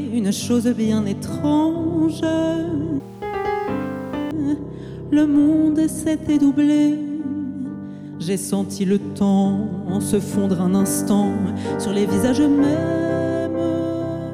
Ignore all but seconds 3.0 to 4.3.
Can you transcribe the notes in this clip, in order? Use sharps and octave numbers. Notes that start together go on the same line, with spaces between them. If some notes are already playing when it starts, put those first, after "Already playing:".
Already playing: A#2 G3
G#4
G4
G#4
G2 D3 G3 C4
D4